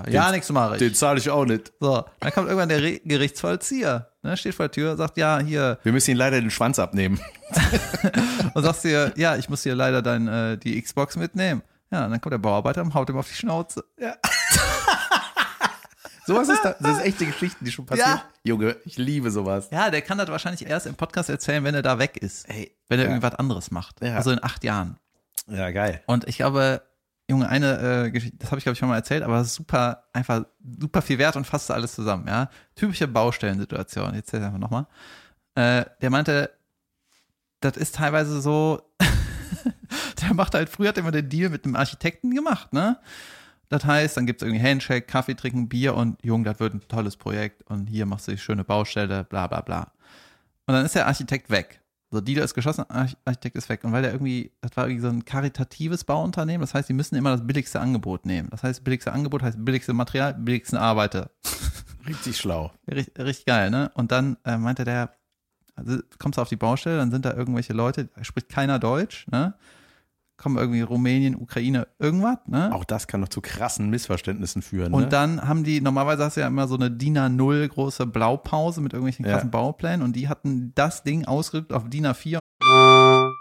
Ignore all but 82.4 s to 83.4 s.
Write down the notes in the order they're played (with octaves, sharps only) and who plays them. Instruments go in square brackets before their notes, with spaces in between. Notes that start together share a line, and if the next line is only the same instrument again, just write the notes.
[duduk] C3 [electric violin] D6